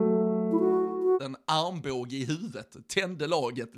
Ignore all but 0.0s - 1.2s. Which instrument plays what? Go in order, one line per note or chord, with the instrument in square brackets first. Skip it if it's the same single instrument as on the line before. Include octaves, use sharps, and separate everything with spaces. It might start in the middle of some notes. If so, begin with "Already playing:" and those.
Already playing: [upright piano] F#3 A3
[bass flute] E4
F#4
F#4